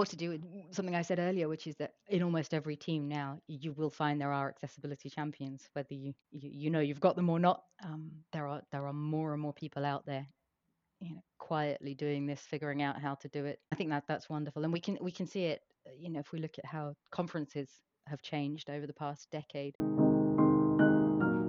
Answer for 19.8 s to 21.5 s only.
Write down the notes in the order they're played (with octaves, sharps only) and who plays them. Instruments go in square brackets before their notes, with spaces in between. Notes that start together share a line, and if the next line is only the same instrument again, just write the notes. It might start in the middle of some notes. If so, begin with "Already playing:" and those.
Already playing: [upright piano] C3 D#3 G#3 D#4
C3 D#3 G#3 D#4
C3 D#3 G#3 D#4 C6
C3 D#3 G#3 D#4 F#6
A#2 F#3 A#3 D#4 F6